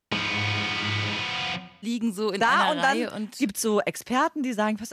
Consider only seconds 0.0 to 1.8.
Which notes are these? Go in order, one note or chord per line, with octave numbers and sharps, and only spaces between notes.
G#2 F3 B3